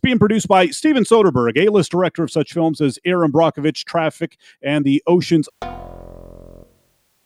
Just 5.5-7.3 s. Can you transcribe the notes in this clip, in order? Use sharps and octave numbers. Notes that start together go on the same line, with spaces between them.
F1 B3 F4